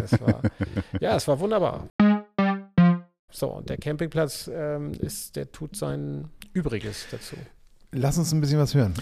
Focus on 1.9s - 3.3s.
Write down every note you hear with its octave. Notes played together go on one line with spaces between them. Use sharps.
G#3
G3
F3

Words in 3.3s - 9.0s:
So, und der Campingplatz ähm, ist, der tut sein Übriges dazu. Lass uns ein bisschen was hören.